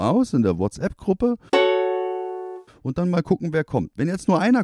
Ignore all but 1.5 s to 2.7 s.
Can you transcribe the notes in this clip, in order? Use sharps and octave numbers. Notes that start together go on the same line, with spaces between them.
F#4 A4 C#5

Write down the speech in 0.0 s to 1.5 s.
aus in der WhatsApp-Gruppe